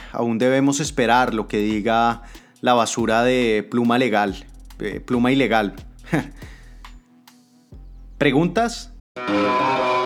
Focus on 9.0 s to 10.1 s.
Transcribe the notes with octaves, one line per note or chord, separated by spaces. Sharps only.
B2
G2
B2
C3
B2